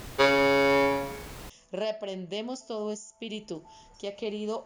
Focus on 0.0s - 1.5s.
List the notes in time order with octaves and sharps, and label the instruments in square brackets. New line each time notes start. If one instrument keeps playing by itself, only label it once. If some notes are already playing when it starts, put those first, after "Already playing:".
[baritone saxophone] C#3